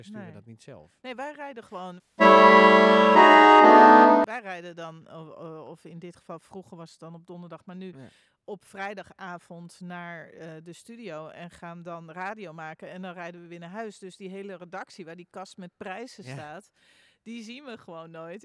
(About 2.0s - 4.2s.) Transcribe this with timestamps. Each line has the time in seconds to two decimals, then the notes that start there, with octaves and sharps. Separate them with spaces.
2.20 G3 A3 E4 C#5 E5
3.15 D#4 F#4 G#4 A#5
3.62 A3 B3 D4 D#4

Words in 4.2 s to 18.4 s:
Wij rijden dan, o- o- of in dit geval vroeger was het dan op donderdag, maar nu Ja. Op vrijdagavond naar eh, de studio en gaan dan radio maken. En dan rijden we weer naar huis. Dus die hele redactie waar die kast met prijzen Ja. staat, die zien we gewoon nooit.